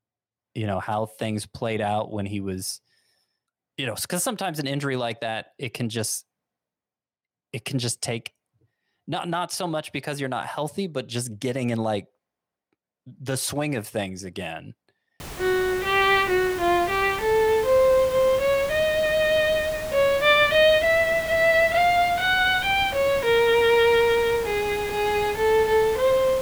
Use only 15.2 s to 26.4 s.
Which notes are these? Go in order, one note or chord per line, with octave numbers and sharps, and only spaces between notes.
F#4
G4
F#4
F4
G4
A4
C5
C5
C#5
D#5
C#5
D5
D#5
E5
E5
F5
F#5
G5
C#5
A#4
G#4
G#4
A4
A4
C5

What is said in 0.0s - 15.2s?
you know, how things played out when he was, you know, because sometimes an injury like that it can just it can just take not not so much because you're not healthy, but just getting in like the swing of things again